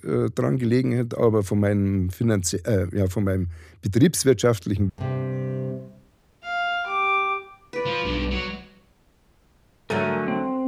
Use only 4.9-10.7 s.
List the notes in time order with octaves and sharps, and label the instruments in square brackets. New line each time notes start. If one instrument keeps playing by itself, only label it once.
[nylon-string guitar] G2 C3
[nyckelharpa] F5
G4 D6
[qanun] B4 D5
[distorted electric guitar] F3 F4
[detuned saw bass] B1 [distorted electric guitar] G2
[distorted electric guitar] F#3
[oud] D3 F#3 A3 [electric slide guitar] A#4 G#5
[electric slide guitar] C4